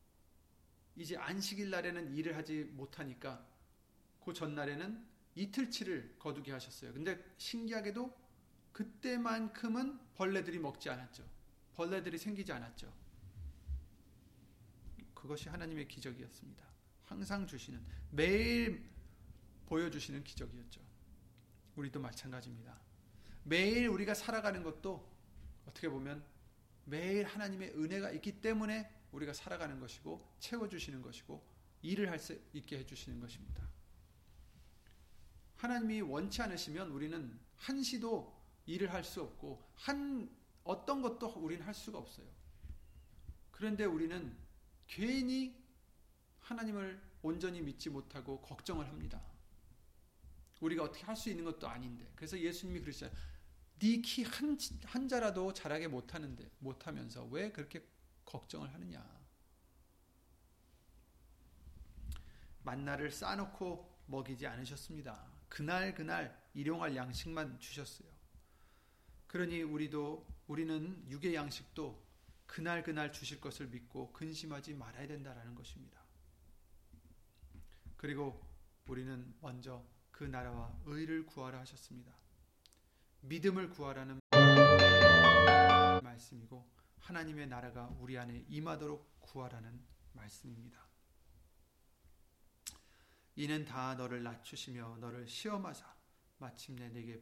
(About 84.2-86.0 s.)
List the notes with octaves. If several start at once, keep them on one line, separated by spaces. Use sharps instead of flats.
C#3 D5
D5
F#2
D5
E2 D5
C#6
F#2
F#5
D6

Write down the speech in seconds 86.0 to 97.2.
말씀이고 하나님의 나라가 우리 안에 임하도록 구하라는 말씀입니다. 이는 다 너를 낮추시며 너를 시험하사 마침내 내게